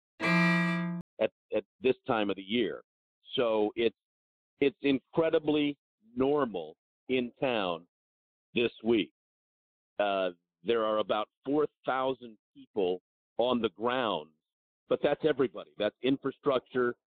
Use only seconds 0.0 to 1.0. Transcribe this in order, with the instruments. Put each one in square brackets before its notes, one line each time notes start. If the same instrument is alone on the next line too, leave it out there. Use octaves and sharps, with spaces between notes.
[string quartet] F3 E4 D6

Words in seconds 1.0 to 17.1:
at at this time of the year. So it's it's incredibly normal in town this week. Uh, there are about 4,000 people on the ground, but that's everybody. That's infrastructure.